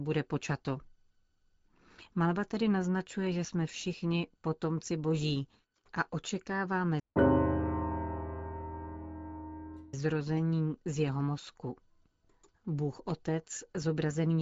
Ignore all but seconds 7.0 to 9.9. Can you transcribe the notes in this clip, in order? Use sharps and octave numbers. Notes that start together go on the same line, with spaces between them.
E1 G#2 C3 C4 C#5 F#6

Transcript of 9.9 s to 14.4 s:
zrození z jeho mozku. Bůh Otec, zobrazený